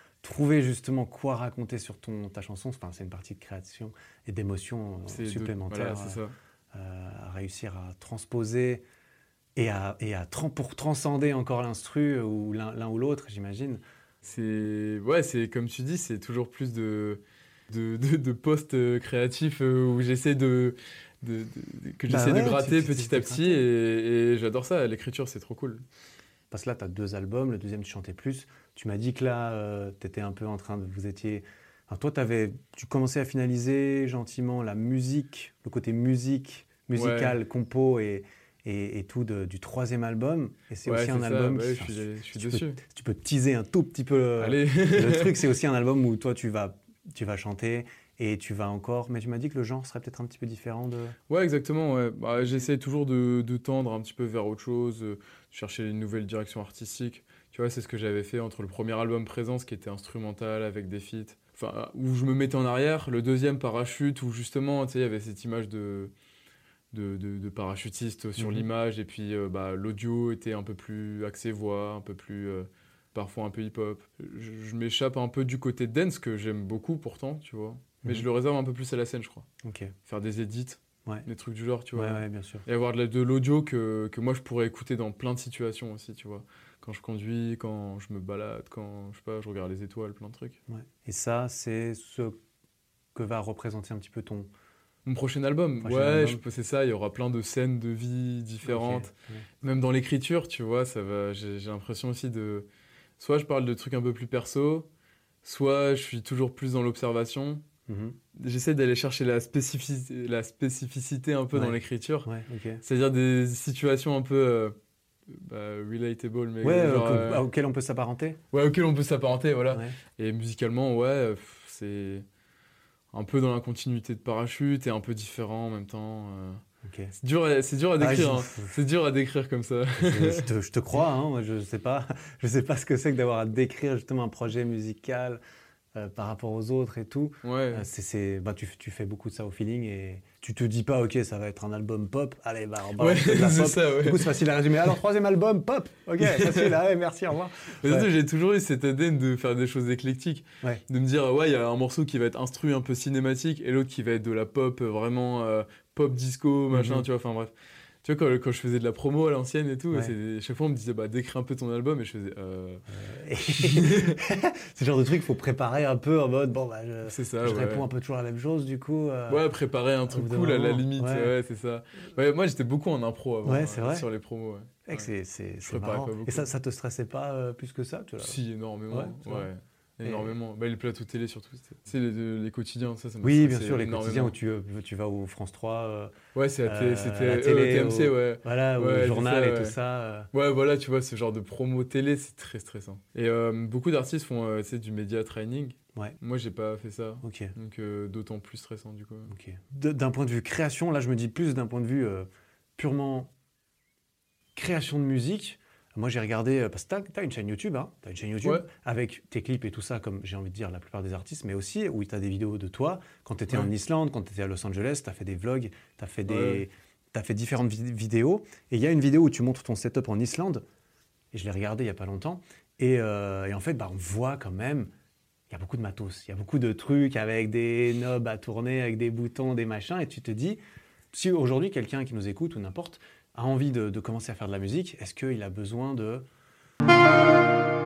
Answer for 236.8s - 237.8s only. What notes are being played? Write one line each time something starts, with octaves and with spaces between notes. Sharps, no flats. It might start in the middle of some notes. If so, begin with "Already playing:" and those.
Already playing: A#2 D3
F4
D#4
F4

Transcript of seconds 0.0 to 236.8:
trouver justement quoi raconter sur ton, ta chanson. Enfin, c'est une partie de création et d'émotion C'est de- supplémentaire voilà, c'est ça. Euh, à réussir à transposer et à, et à tran- pour transcender encore l'instru euh, ou l'un ou l'autre, j'imagine. C'est ouais, c'est comme tu dis, c'est toujours plus de de, de, de posts euh, créatifs euh, où j'essaie de, que Bah j'essaie ouais, de gratter petit à petit et, et j'adore ça. L'écriture, c'est trop cool. Parce que là, tu as deux albums, le deuxième, tu chantais plus. Tu m'as dit que là, tu étais un peu en train de. Vous étiez. Enfin, toi, avais, tu commençais à finaliser gentiment la musique, le côté musique, musical, compo et, et, et tout de- du troisième album. Et c'est Ouais, aussi un ça, album. bah qui- je suis, je suis tu dessus. Peux, tu peux teaser un tout petit peu le, Allez. le truc. C'est aussi un album où toi, tu vas, tu vas chanter et tu vas encore. Mais tu m'as dit que le genre serait peut-être un petit peu différent de. Ouais, exactement. Ouais. Bah, J'essaie toujours de, de tendre un petit peu vers autre chose, euh, chercher une nouvelle direction artistique. Tu vois, c'est ce que j'avais fait entre le premier album Présence, qui était instrumental avec des feats, enfin, où je me mettais en arrière, le deuxième Parachute, où justement, tu sais, il y avait cette image de, de, de, de parachutiste sur Mhm. l'image et puis euh, bah, l'audio était un peu plus axé voix, un peu plus euh, parfois un peu hip-hop. Je, je m'échappe un peu du côté dance que j'aime beaucoup pourtant, tu vois. Mais Mhm. je le réserve un peu plus à la scène, je crois. Ok. Faire des edits, Ouais. des trucs du genre, tu vois. Ouais, ouais, bien sûr. Et avoir de, de l'audio que, que moi je pourrais écouter dans plein de situations aussi, tu vois. Quand je conduis, quand je me balade, quand je sais pas, je regarde les étoiles, plein de trucs. Ouais. Et ça, c'est ce que va représenter un petit peu ton. Mon prochain album, Prochain ouais, album. je c'est ça, il y aura plein de scènes de vie différentes. Ouais. Même dans l'écriture, tu vois, ça va. J'ai l'impression aussi de. Soit je parle de trucs un peu plus perso, soit je suis toujours plus dans l'observation. Mhm. J'essaie d'aller chercher la spécificité, la spécificité un peu Ouais. dans l'écriture. Ouais. C'est-à-dire des situations un peu euh, bah, relatable, mais Ouais, genre, euh, auquel on peut s'apparenter. ouais, auquel on peut s'apparenter, voilà. Ouais. Et musicalement, ouais, c'est un peu dans la continuité de Parachute et un peu différent en même temps. euh. Ok. C'est dur, à- c'est dur à décrire. Ah, hein. C'est dur à décrire comme ça. je, je te, je te crois, hein, moi je sais pas, je sais pas ce que c'est que d'avoir à décrire justement un projet musical euh, par rapport aux autres et tout. Ouais. Euh, c'est, c'est, bah, tu, tu fais beaucoup de ça au feeling et tu te dis pas, ok, ça va être un album pop. Allez, bah, on va Ouais, de la c'est pop. ça, ouais. Du coup, c'est facile à résumer. Alors, troisième album, pop. Ok, facile. Allez, merci, au revoir. J'ai toujours eu cette idée de faire des choses éclectiques. De me dire, ouais, il y a un morceau qui va être instru un peu cinématique et l'autre qui va être de la pop euh, vraiment euh, pop disco, machin, Mhm. tu vois, enfin bref. Tu vois, quand, quand je faisais de la promo à l'ancienne et tout, Ouais. chaque fois on me disait, bah, décris un peu ton album et je faisais, euh, Et- c'est le genre de truc qu'il faut préparer un peu en mode, bon, bah, je, ça, je ouais. réponds un peu toujours à la même chose, du coup. euh, Ouais, préparer un truc cool à la limite, ouais. ouais, c'est ça. Moi j'étais beaucoup en impro avant, Ouais, euh, c'est vrai. sur les promos, ouais. c'est, marrant. Et ça, ça te stressait pas euh, plus que ça tu vois? Si, énormément, Ouais, c'est. Énormément. Bah, les plateaux télé surtout. c'était- Tu sais, les, les quotidiens, ça, ça Oui, bien sûr, les énormément. quotidiens où tu, euh, tu vas au France 3, euh, Ouais, c'est Euh, télé- c'était euh, télé, TMC, au- ouais. voilà, ou Ouais, le c'est journal ça, et ouais. tout ça. euh. Ouais, voilà, tu vois, ce genre de promo télé, c'est très stressant. Et euh, beaucoup d'artistes font euh, du média training. Ouais. Moi, j'ai pas fait ça. Ok, Donc, euh, d'autant plus stressant, du coup. ok. De- D'un point de vue création, là, je me dis plus d'un point de vue euh, purement création de musique. Moi, j'ai regardé, euh, parce que t'as as une chaîne YouTube, hein, t'as une chaîne YouTube Ouais. avec tes clips et tout ça, comme j'ai envie de dire la plupart des artistes, mais aussi où t'as des vidéos de toi quand t'étais Ouais. en Islande, quand t'étais à Los Angeles, t'as fait des vlogs, t'as fait des, Ouais. fait différentes vid- vidéos. Et il y a une vidéo où tu montres ton setup en Islande, et je l'ai regardé il y a pas longtemps. Et, euh, et en fait, bah, on voit quand même, il y a beaucoup de matos, il y a beaucoup de trucs avec des knobs à tourner, avec des boutons, des machins, et tu te dis, si aujourd'hui quelqu'un qui nous écoute ou n'importe a envie de, de commencer à faire de la musique, est-ce qu'il a besoin de,